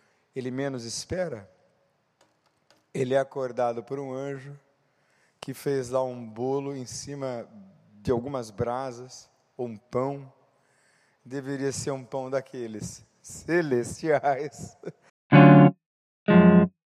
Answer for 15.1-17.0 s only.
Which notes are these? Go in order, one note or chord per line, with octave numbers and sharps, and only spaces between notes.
D2 D3 F#3 C#4 F4
F#2 F3 G#3